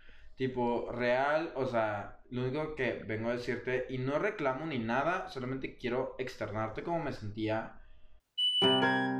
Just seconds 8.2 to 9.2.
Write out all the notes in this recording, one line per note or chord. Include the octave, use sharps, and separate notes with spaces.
F#7
C3 G3
A#4 C5 G#6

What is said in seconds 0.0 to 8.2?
Tipo, real, o sea, lo único que vengo a decirte, y no reclamo ni nada, solamente quiero externarte cómo me sentía